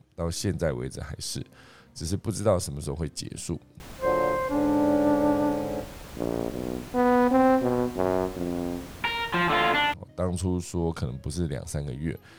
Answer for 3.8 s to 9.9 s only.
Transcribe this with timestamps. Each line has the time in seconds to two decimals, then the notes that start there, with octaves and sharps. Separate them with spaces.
4.01 A#2 D3 F#3 C5
4.50 G#2 D3 C#4 D4
6.17 A#1
6.52 B1
6.94 B3
7.31 C4
7.62 B2
7.96 F#2
8.37 F2
9.05 A#4
9.34 F3
9.50 D3 F4
9.74 D4